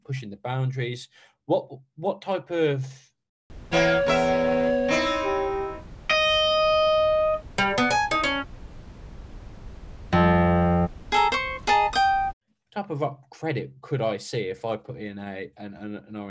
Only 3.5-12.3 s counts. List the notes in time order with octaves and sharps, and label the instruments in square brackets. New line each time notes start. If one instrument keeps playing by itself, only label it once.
[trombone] E3 [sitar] A#3 B3 [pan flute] C#5
[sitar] E2 A#4 E5 [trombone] B3
[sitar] C4 D#4 E4
[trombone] G4
[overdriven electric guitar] D#5
[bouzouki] G3
B3
G#5
D#4
C#4
[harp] F2
[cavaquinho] G#4 A4 A#5
C5 C#6
G#4 D#5 A5 A#5
G5 D#6